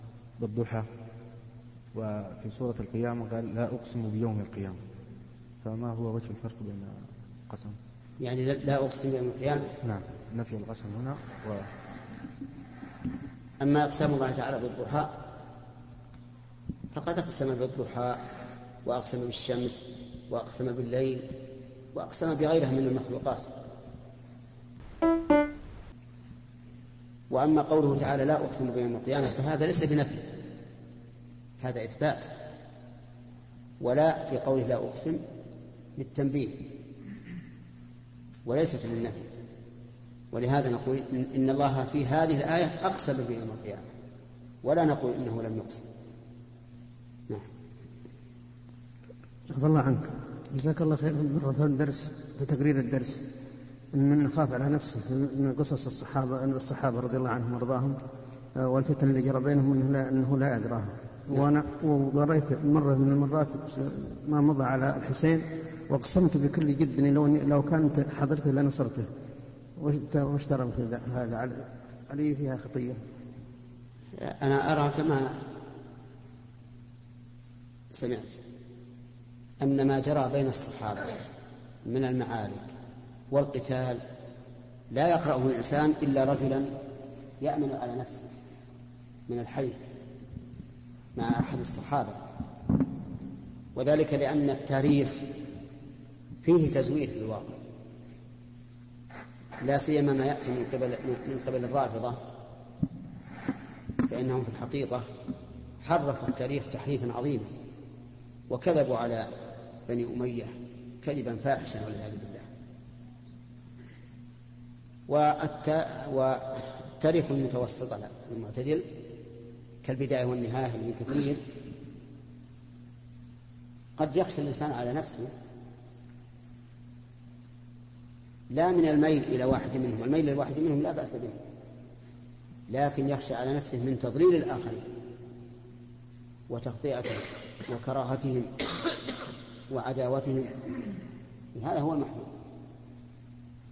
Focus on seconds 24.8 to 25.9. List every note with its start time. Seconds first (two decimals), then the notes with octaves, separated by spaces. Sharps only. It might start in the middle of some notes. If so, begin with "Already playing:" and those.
25.02 E4
25.30 D4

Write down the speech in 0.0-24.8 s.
بالضحى. وفي سورة القيامة قال لا أقسم بيوم القيامة. فما هو وجه الفرق بين القسم يعني لا أقسم بيوم القيامة؟ نعم نفي القسم هنا و... أما أقسام الله تعالى بالضحى فقد أقسم بالضحى. وأقسم بالشمس وأقسم بالليل وأقسم بغيرها من المخلوقات.